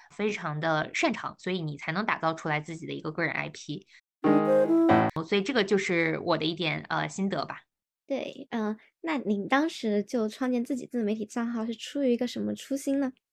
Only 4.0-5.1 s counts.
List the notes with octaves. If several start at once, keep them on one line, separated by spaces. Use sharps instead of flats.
D#3 G#3 D4
C5
E4
A1 A2 F#5